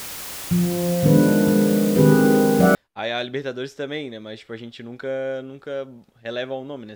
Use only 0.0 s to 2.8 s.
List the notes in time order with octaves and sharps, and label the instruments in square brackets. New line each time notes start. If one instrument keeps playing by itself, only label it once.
[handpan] F3
D#3 G#3 B3 D4 B4
G#3
D#3 G#3 C4 G4 G#4 B4
F#3 F4 D5 E5 F#5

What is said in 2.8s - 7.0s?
Aí a Libertadores também, né? Mas, tipo, a gente nunca, nunca releva o nome, né?